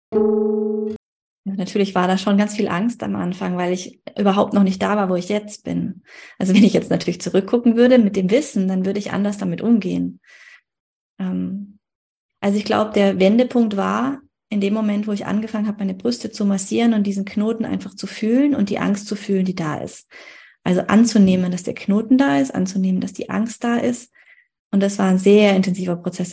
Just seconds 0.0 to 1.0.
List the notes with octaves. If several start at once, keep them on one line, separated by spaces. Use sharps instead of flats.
A3 G#4